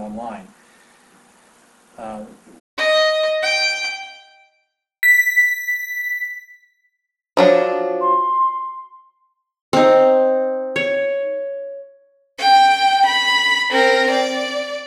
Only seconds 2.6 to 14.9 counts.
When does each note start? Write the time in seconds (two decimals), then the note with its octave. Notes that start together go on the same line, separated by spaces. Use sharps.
2.78 D#5
3.42 G5
5.03 B6
7.37 F3 F#3 D4
8.01 C6
9.73 C4 D#4
10.76 C#5
12.39 G5
13.07 B5
13.71 C4 A#4
14.11 D5